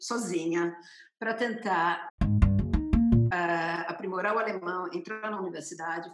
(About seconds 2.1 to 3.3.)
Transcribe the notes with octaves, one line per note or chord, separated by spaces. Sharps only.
G#2
G2
F#1
D#4
A#3
A#2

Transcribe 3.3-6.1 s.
uh, aprimorar o alemão, entrar na universidade,